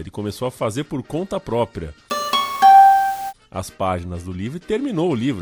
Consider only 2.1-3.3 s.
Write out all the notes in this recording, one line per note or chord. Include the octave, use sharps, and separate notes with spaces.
D5
C#6
G5